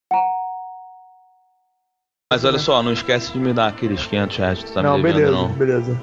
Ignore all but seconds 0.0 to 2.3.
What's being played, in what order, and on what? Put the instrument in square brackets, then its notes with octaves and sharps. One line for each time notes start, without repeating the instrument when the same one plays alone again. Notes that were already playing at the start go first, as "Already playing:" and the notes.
[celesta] F#5 A#5